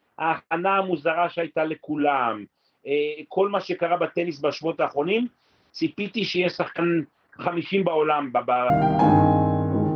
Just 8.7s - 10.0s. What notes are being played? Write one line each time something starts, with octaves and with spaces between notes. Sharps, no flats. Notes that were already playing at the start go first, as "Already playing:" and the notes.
Already playing: C2 C3 D#3 G3 F5
G5
G2 D#3 G#3 C4 G#5
D#3 G#3 C4